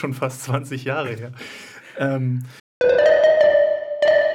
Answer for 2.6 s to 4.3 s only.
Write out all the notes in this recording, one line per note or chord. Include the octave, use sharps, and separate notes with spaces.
B4
C5
D5
D#5
D#5
D5
D5
D#5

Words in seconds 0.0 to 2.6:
schon fast 20 Jahre her. Ähm,